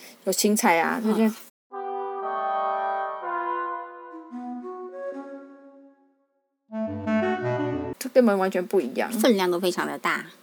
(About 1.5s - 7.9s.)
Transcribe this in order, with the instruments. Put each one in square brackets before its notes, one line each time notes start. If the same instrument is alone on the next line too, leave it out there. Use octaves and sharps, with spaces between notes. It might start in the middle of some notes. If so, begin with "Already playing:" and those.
[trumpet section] B3 G4
G3 A3 D#5 G5 C#6
F4 B4
[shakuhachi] E4
B3
F#4
C#5
C#4
[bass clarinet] A3
G2
A3
F#4
B2
D4
F2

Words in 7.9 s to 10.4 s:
根本完全不一样。分量都非常的大，